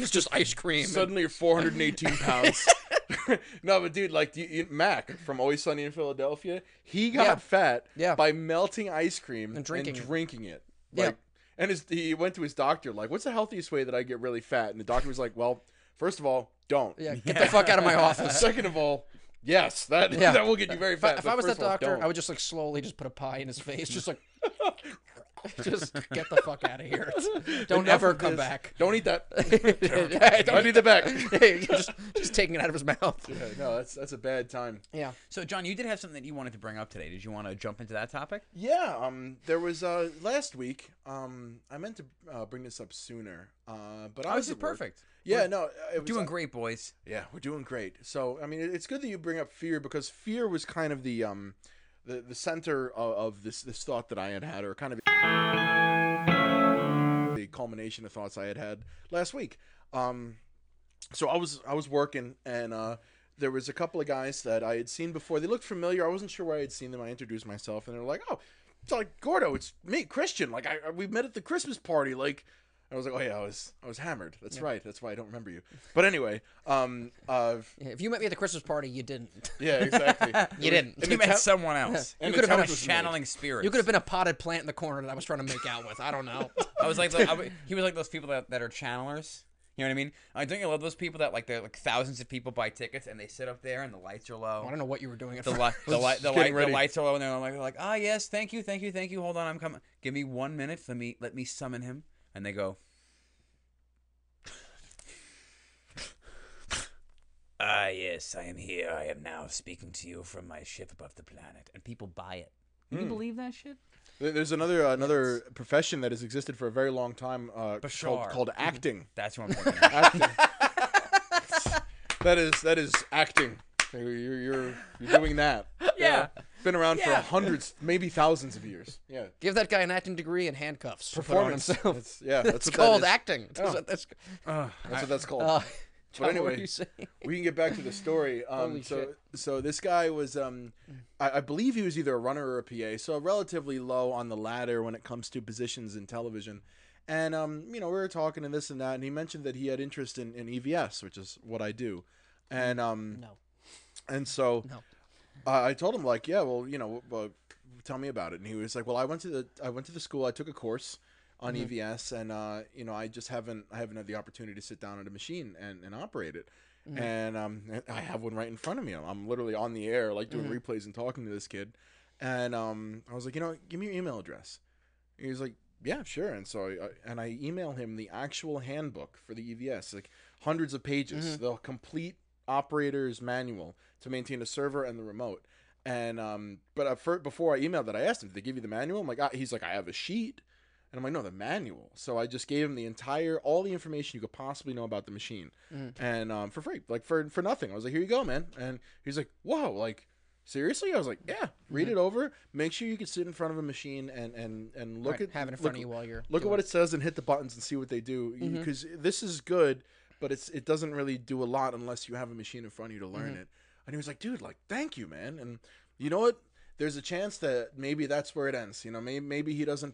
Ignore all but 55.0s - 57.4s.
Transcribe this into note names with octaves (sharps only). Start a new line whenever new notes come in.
G#4
E3 A3
E3 G#5
F3 A3 C#4 E5
D3